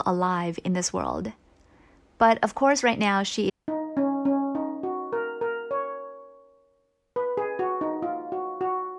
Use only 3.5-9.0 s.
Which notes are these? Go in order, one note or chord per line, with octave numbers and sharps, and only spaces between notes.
D#4
C#4
C#4
D#4
F#4
A#4
A#4
C#5
B4
G#4
F#4
D#4
F4
F#4
F#4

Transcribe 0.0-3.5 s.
alive in this world. But of course, right now she